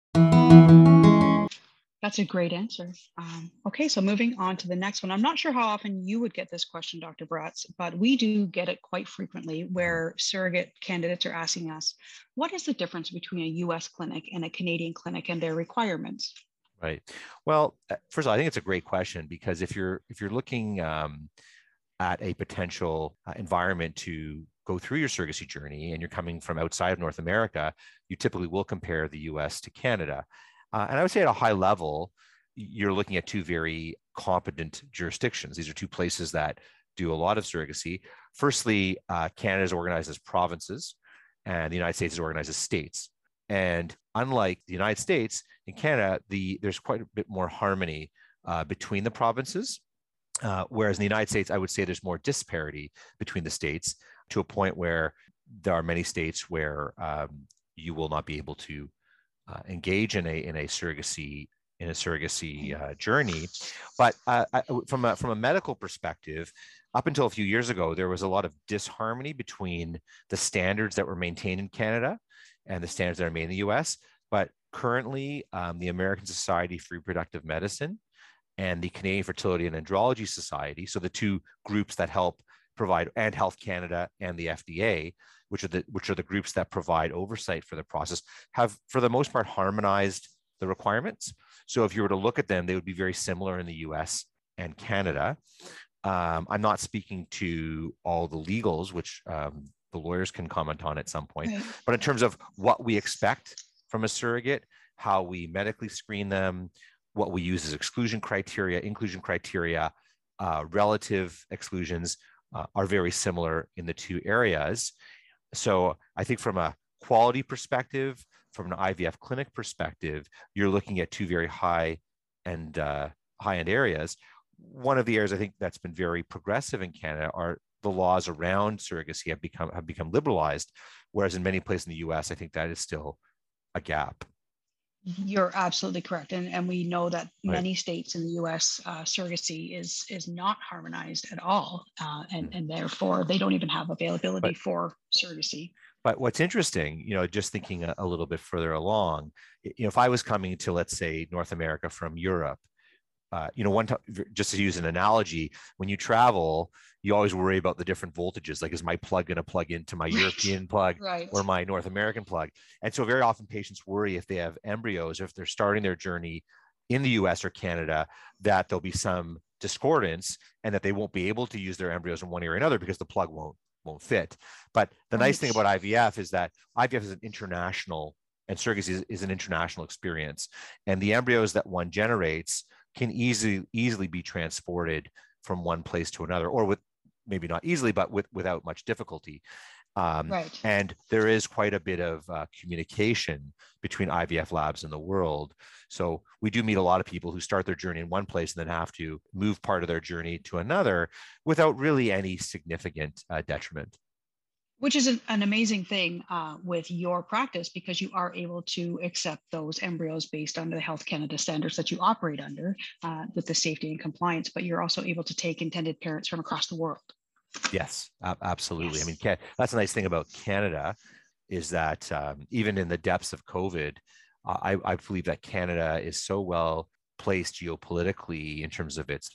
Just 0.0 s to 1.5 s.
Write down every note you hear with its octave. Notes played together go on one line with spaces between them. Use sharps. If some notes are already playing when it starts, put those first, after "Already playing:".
E3
B3
E3
E3
C#4
G#3
C#4